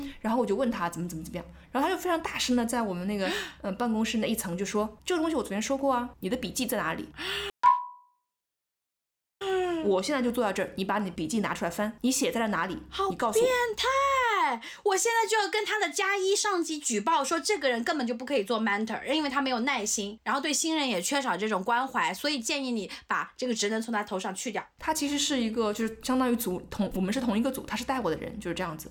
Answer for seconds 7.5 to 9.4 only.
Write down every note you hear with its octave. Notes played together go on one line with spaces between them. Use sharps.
B5 C6